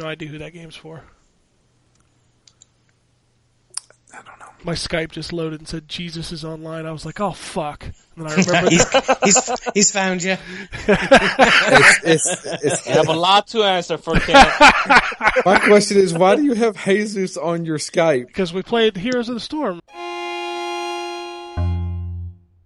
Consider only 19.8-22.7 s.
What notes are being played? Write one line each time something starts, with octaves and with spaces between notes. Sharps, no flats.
F4 G#5
F2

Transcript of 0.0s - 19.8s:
no idea who that game's for. I don't know. My Skype just loaded and said Jesus is online. I was like, oh fuck. And then I remember he's, he's he's found you. It's, it's, it's, You have a lot to answer for Ken. my question is, why do you have Jesus on your Skype? because we played Heroes of the Storm.